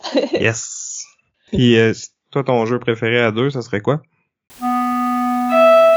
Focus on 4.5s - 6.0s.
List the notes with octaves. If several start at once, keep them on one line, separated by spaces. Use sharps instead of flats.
B3
E5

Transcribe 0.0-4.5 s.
yes. Puis toi, ton jeu préféré à deux, ça serait quoi?